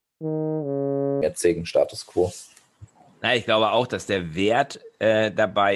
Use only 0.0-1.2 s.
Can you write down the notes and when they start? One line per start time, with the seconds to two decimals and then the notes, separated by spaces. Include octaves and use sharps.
0.22 D#3
0.64 C#3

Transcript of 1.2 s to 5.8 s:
jetzigen Status quo. Na, ich glaube auch, dass der Wert äh, dabei